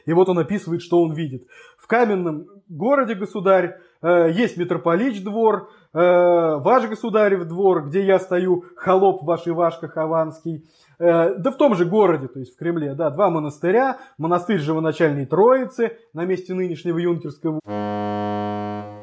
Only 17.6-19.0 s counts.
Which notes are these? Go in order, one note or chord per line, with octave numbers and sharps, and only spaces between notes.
G#2